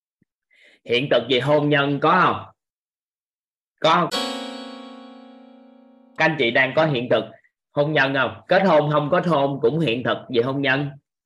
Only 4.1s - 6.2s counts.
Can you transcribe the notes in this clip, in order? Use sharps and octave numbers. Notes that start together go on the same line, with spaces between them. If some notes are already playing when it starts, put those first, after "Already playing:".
A#3 C4 C#4 F#4 A#4 B4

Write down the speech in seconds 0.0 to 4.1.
hiện thực về hôn nhân có không? Có không?